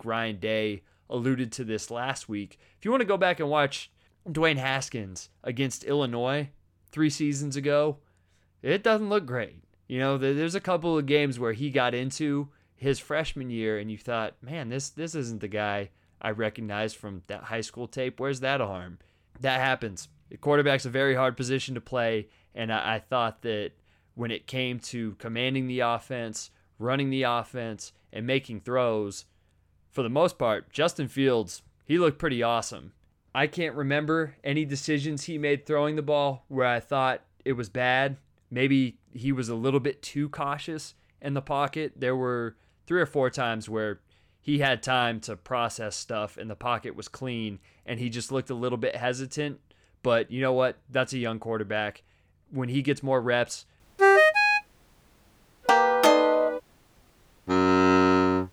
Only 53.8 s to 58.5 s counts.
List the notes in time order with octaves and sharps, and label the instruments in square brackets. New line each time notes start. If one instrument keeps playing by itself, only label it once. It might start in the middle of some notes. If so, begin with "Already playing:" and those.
[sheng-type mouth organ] G4
D#5
G#5
[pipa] A#3 G4 [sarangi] B4
[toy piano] D#4 A4 D5 [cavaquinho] D#5 A5 C6
[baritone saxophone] F#2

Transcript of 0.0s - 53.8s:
Ryan Day alluded to this last week, if you want to go back and watch Dwayne Haskins against Illinois three seasons ago, it doesn't look great. You know, there's a couple of games where he got into his freshman year, and you thought, man, this this isn't the guy I recognize from that high school tape. Where's that arm? That happens. The quarterback's a very hard position to play, and I, I thought that when it came to commanding the offense, running the offense, and making throws, for the most part, Justin Fields, he looked pretty awesome. I can't remember any decisions he made throwing the ball where I thought it was bad. Maybe he was a little bit too cautious in the pocket. There were three or four times where he had time to process stuff and the pocket was clean and he just looked a little bit hesitant. But you know what? That's a young quarterback. When he gets more reps,